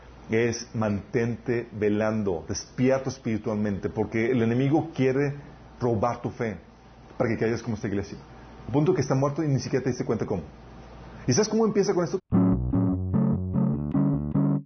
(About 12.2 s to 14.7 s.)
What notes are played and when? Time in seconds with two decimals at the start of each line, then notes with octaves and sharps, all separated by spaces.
12.32 A2 F#3 C#4
12.52 B1
12.73 A2 F#3 C#4
12.92 F#2
13.13 C#3 F#3 A3
13.32 F#2
13.54 C#3 F#3 A3
13.73 D2
13.94 D3 G3 C#4
14.13 D2
14.34 D3 G3 C#4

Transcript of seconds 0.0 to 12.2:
Es mantente velando, despierto espiritualmente, porque el enemigo quiere robar tu fe para que caigas como esta iglesia. A punto que está muerto y ni siquiera te diste cuenta cómo. ¿Y sabes cómo empieza con esto?